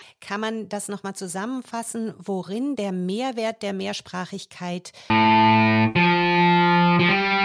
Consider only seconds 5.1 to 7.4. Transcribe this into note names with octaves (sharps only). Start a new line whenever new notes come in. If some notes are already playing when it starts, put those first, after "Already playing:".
Already playing: A2
F3
F3
G3